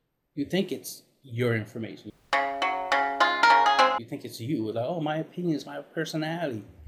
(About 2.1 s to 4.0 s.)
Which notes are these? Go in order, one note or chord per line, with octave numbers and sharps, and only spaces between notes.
C#3
F#3
C#3
G#3 F4
A#4
C#3
G#4
G#3 C4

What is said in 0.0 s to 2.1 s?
You think it's your information.